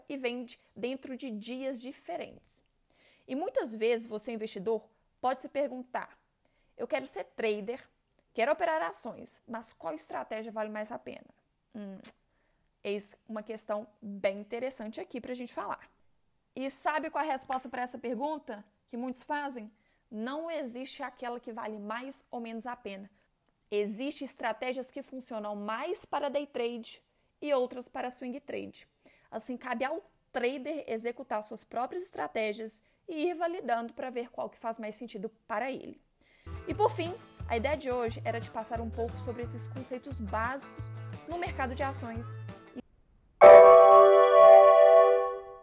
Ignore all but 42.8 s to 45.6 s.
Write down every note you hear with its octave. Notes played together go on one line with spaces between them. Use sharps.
G4 B4 D5 E5 G5 C#6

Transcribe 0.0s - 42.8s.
e vende dentro de dias diferentes. E muitas vezes você, investidor, pode se perguntar: eu quero ser trader, quero operar ações, mas qual estratégia vale mais a pena? Hum, eis uma questão bem interessante aqui para a gente falar. E sabe qual é a resposta para essa pergunta que muitos fazem? Não existe aquela que vale mais ou menos a pena. Existem estratégias que funcionam mais para day trade e outras para swing trade. Assim, cabe ao trader executar suas próprias estratégias e ir validando para ver qual que faz mais sentido para ele. E por fim, a ideia de hoje era te passar um pouco sobre esses conceitos básicos no mercado de ações e